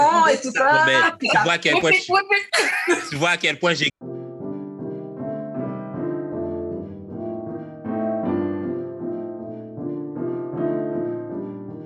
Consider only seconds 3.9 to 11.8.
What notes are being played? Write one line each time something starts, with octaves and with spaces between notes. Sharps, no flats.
C3 F3 A#3
D3 G3 D4
C3 D#3 G3
D3 A3 C4
C3 D#3 G3
D3 F3 C4 D#4
F2 D3 F3 A3 D4
G2 D#3 G3
A2 F3 A#3 D#4
D#3 A#3 D#4
A2 A3 C4 D#4
G2 F3 A#3 D4
C3 F3 C4
A2 F3 C4 D#4
A#2 A3 D#4
D3 F3 A#3 D4
C3 F3 A#3 D#4
D3 F3 A3 D#4
A#2 F3 C4 D#4
A#2 G3 D4
D#3